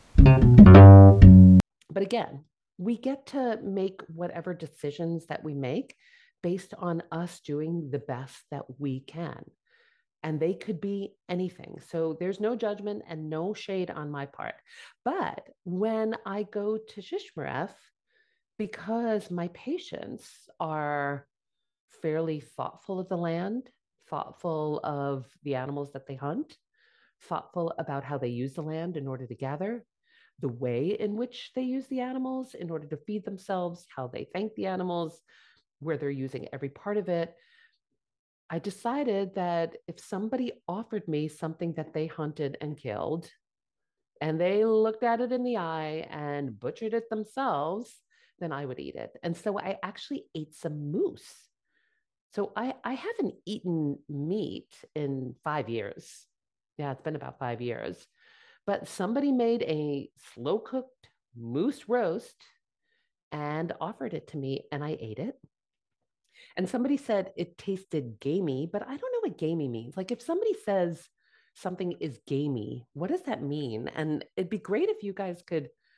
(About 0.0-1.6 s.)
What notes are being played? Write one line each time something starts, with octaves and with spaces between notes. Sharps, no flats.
C#3
C3
B2
G2
F#2
G2
F#2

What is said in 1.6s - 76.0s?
But again, we get to make whatever decisions that we make based on us doing the best that we can. And they could be anything. So there's no judgment and no shade on my part. But when I go to Shishmaref, because my patients are fairly thoughtful of the land, thoughtful of the animals that they hunt, thoughtful about how they use the land in order to gather, the way in which they use the animals in order to feed themselves, how they thank the animals, where they're using every part of it. I decided that if somebody offered me something that they hunted and killed, and they looked at it in the eye and butchered it themselves, then I would eat it. And so I actually ate some moose. So I, I haven't eaten meat in five years. Yeah, it's been about five years. But somebody made a slow cooked moose roast and offered it to me, and I ate it. And somebody said it tasted gamey, but I don't know what gamey means. Like if somebody says something is gamey, what does that mean? And it'd be great if you guys could